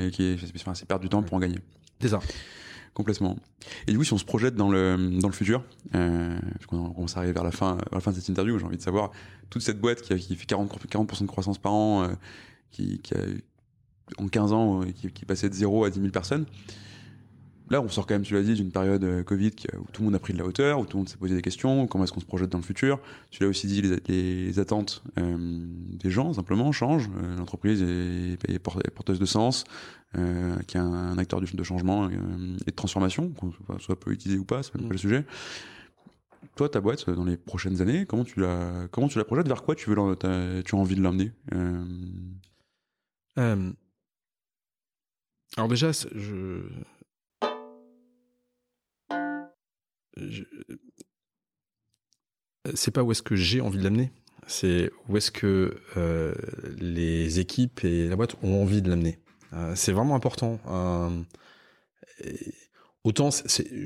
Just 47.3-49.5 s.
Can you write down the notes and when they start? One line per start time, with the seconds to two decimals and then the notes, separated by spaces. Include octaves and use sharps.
47.42 B3 A4 D5
49.11 F3 D4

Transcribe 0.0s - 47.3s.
Et qui est, c'est perdre du temps pour en gagner. C'est ça. Complètement. Et du coup, si on se projette dans le dans le futur, euh, parce qu'on commence à arriver vers la fin vers la fin de cette interview, j'ai envie de savoir toute cette boîte qui, a, qui fait 40 40% de croissance par an, euh, qui, qui a en 15 ans euh, qui, qui passait de 0 à 10 000 personnes. Là, on sort quand même, tu l'as dit, d'une période euh, Covid où tout le monde a pris de la hauteur, où tout le monde s'est posé des questions, comment est-ce qu'on se projette dans le futur. Tu l'as aussi dit, les, les attentes euh, des gens, simplement, changent. Euh, L'entreprise est, est, porteuse de sens, euh, qui est un, un, acteur de changement et de transformation, qu'on soit politisé ou pas, c'est même pas le sujet. Toi, ta boîte, dans les prochaines années, comment tu la, comment tu la projettes? Vers quoi tu veux, as, tu as envie de l'emmener? Alors déjà, je,